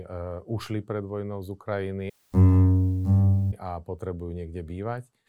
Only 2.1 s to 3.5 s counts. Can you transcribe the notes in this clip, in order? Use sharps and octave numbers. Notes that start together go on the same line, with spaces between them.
F#2
G2